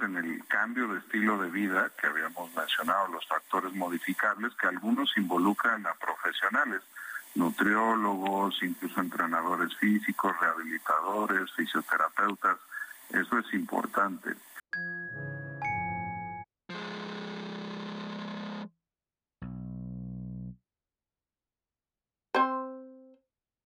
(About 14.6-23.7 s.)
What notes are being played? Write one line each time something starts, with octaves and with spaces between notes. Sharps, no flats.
F3 G#6
G#2 C#3 E3
G1 F2 A2 G#5 C#7
F3 G#3
B1
C4 C5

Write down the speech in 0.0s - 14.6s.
en el cambio de estilo de vida que habíamos mencionado, los factores modificables, que algunos involucran a profesionales, nutriólogos, incluso entrenadores físicos, rehabilitadores, fisioterapeutas. Eso es importante.